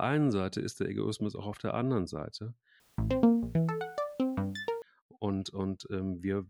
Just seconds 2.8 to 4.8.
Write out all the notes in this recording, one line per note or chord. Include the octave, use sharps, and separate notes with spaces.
A1
C4
A#3
A#1
E3
A4
F#5
D5
C4
G2
A6
A#4